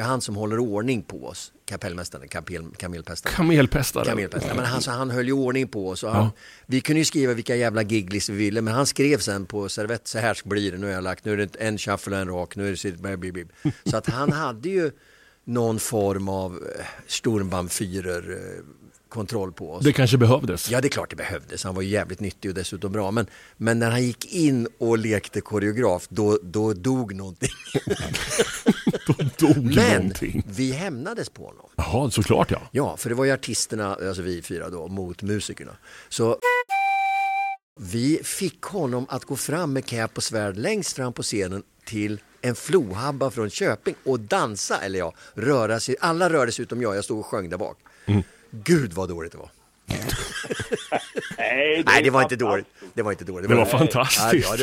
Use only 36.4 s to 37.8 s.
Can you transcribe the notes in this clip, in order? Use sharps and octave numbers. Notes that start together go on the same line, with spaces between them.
B4
G5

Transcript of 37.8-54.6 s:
vi fick honom att gå fram med cap och svärd längst fram på scenen till en flohabba från Köping och dansa, eller ja, röra sig. Alla rörde sig utom jag, jag stod och sjöng där bak. Gud vad dåligt det var. Nej, Nej, det var inte dåligt. Det var inte dåligt. Det var fantastiskt. Ja, det